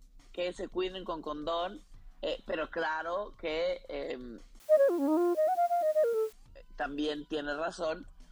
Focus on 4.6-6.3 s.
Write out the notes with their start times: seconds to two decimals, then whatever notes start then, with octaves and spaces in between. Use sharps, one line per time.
4.69 D#5
4.78 C#5
4.89 F4
4.98 C#4
5.08 D#4
5.17 F4
5.36 D#5
5.48 F#5
5.56 F5
5.70 F5
5.83 D#5
5.95 D#5
6.04 A#4
6.14 A4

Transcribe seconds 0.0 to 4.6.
que se cuiden con condón, eh, pero claro que eh,